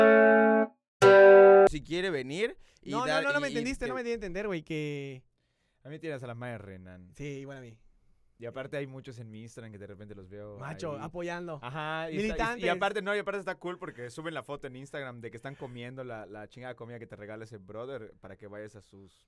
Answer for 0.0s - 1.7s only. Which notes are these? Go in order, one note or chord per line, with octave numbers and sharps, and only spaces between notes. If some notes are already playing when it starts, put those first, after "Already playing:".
Already playing: A3 C#4
G3 B3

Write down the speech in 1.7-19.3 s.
si quiere venir. Y no, dar- no, no, no y- me entendiste, que- no me di a entender, güey, que... A mí tiras a la madre Renan. Sí, igual a mí. Y aparte hay muchos en mi Instagram que de repente los veo. Macho, ahí. apoyando. Ajá, y, está- y- y, Militantes. aparte, no, y aparte está cool porque suben la foto en Instagram de que están comiendo la, la chingada comida que te regala ese brother para que vayas a sus